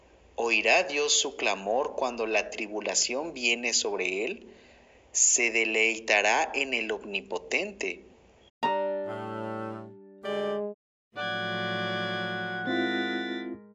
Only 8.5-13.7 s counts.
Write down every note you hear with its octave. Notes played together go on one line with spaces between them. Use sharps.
G3 D4 A#5
A2
D2 G#3 G4 D5
A2 F3 F#3 D5 F#5 G#6
G#3 C4 E4 F4 A#4 A6 B6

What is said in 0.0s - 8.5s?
¿Oirá Dios su clamor cuando la tribulación viene sobre él? ¿Se deleitará en el omnipotente?